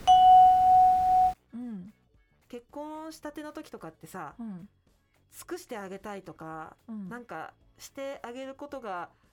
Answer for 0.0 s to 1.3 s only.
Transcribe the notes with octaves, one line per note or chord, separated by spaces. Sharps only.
F#5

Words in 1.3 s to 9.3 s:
うん。結婚したての時とかってさうん。尽くしてあげたいとかうん。なんかしてあげることが